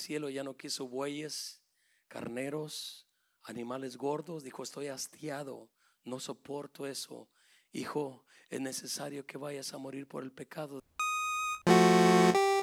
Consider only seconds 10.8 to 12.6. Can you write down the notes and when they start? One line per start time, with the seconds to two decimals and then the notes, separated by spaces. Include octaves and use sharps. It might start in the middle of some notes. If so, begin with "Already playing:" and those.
11.00 D#6
11.67 F3 A3 F#4
12.35 G4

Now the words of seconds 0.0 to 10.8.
cielo ya no quiso bueyes, carneros, animales gordos, dijo, estoy hastiado, no soporto eso. Hijo, es necesario que vayas a morir por el pecado